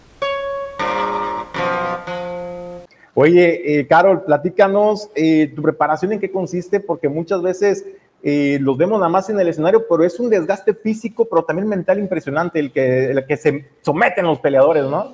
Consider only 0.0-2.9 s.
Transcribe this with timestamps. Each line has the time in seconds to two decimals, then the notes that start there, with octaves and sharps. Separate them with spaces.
0.22 C#5
0.79 G2 A#2
1.54 F#2 B2 F3
2.07 F3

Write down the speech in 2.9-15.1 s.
Oye, eh, Carol, platícanos eh, tu preparación en qué consiste, porque muchas veces y los vemos nada más en el escenario, pero es un desgaste físico, pero también mental impresionante el que, el que se someten los peleadores, ¿no?